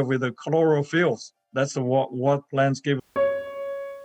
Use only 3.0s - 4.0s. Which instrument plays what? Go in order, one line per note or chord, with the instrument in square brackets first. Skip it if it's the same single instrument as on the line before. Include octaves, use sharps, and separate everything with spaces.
[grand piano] C#5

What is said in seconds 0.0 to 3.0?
with the chlorophylls. That's what, what plants give